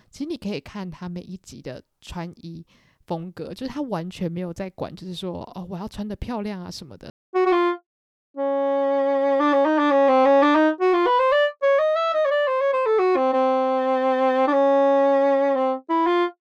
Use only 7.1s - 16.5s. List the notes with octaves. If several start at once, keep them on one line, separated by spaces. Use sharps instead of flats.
F#4
F#4
F4
C#4
D4
C#4
D#4
D4
C#4
C4
C#4
D4
D#4
F#4
F4
B4
C5
D5
C#5
D#5
E5
D#5
C#5
D5
C5
C#5
C5
A4
F#4
C4
C4
D4
C#4
C4
E4
F4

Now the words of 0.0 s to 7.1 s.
其实你可以看他每一集的穿衣。风格就是他完全没有在管，就是说哦，我要穿得漂亮啊什么的。